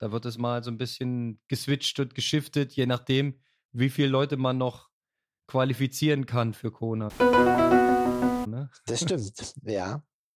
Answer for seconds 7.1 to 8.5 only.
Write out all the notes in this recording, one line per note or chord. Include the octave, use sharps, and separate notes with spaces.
B3 B4
B4
B2
F#4
B2 E4
B3 F#4
B3
B2
B3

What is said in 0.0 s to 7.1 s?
Da wird es mal so ein bisschen geswitcht und geschiftet, je nachdem, wie viele Leute man noch qualifizieren kann für Kona.